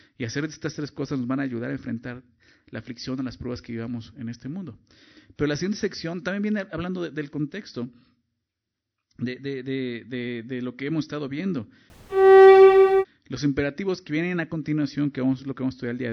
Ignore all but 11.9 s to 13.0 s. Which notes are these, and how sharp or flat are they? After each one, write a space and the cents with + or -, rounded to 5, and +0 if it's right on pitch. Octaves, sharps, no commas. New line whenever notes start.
G4 -30